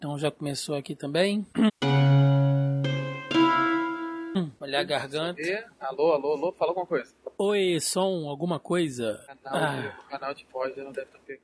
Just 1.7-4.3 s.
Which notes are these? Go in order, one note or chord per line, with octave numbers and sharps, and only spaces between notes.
C#3 F#5
C5
E4 F5